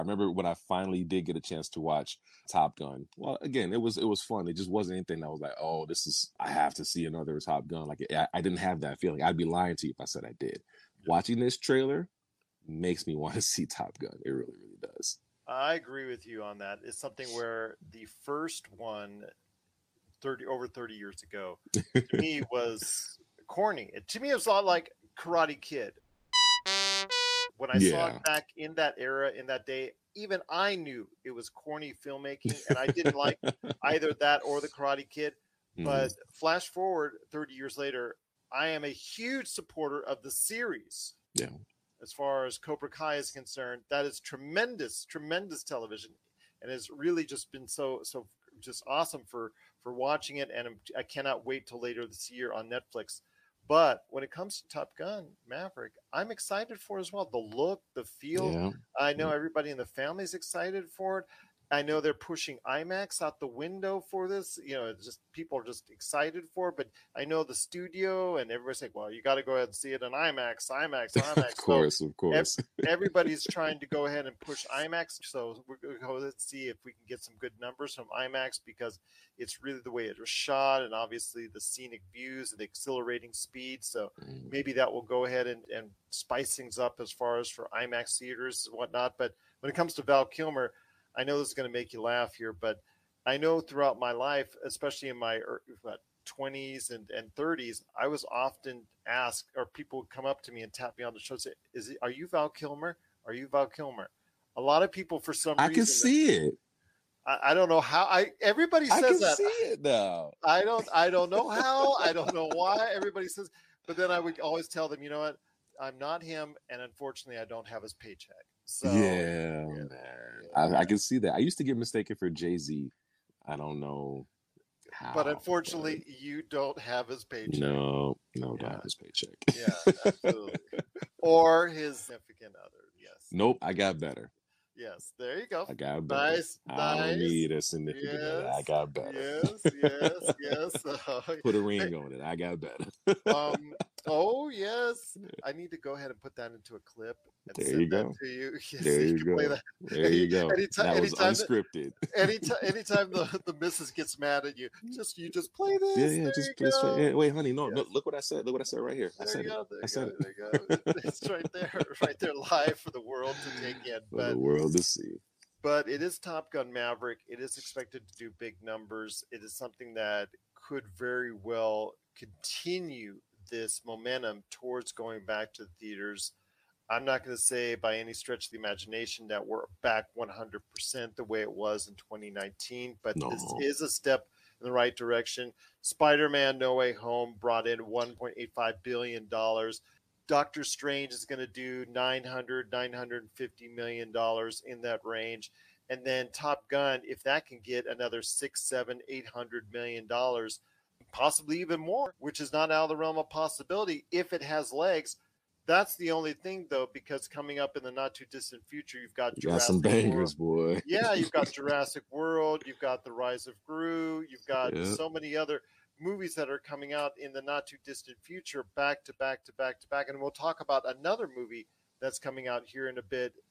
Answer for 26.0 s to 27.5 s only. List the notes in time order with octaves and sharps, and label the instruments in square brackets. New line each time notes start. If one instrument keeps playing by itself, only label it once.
[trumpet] B5
G3
B4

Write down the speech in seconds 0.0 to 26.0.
I remember when I finally did get a chance to watch Top Gun. Well, again, it was it was fun. It just wasn't anything that was like, oh, this is I have to see another Top Gun. Like I, I didn't have that feeling. I'd be lying to you if I said I did. Watching this trailer makes me want to see Top Gun. It really, really does. I agree with you on that. It's something where the first one, 30 over 30 years ago, to me was corny. It- To me, it was a lot like Karate Kid.